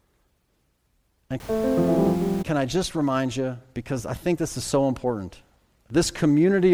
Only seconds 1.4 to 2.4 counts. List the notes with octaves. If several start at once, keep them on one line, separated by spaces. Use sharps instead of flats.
A3
C4
F3
E3
G3
F3
G3